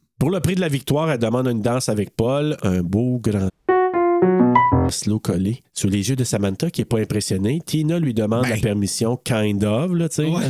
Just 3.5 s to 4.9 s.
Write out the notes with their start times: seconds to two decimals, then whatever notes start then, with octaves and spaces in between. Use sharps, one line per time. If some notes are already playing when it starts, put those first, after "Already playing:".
3.69 F#4
3.94 F4
4.22 F#3
4.40 B2
4.55 B5
4.72 F1